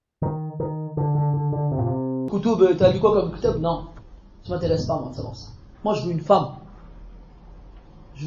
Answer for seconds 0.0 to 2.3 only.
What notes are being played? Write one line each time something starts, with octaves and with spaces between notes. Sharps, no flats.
D#3
D#3
D3
D3
D3
D3
C3
A#2
C3